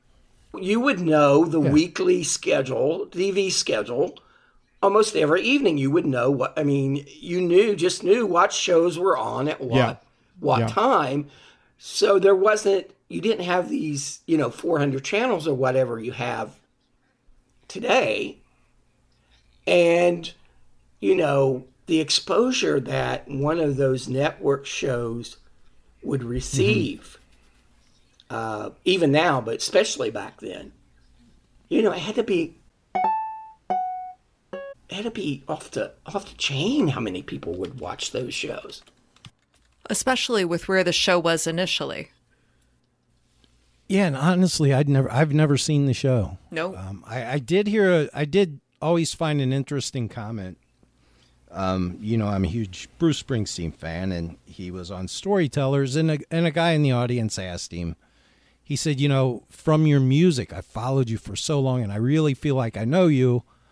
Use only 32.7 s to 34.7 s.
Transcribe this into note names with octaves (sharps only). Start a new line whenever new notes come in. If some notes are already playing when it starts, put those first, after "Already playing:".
F#5
A5
F#5
C#5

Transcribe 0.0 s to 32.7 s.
you would know the weekly schedule, TV schedule, almost every evening. You would know what I mean. You knew, just knew what shows were on at what Yeah. what Yeah. time. So there wasn't. You didn't have these, you know, 400 channels or whatever you have today, and you know the exposure that one of those network shows would receive uh, even now, but especially back then. You know, it had to be